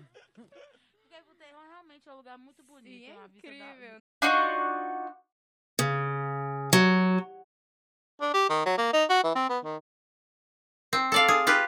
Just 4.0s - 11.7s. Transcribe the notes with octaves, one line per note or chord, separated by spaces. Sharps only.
D4 D#4 F4 F#4
C#3
F#3
D4
G4
D#3
F#3
A#3
D#4
F#4
E3
C4
B3
D#3
C4
A4 D5 F5
G#4
F4 G4 B4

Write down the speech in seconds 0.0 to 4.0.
Porque o terrão realmente é um lugar muito bonito. Sim, é vista da- incrível.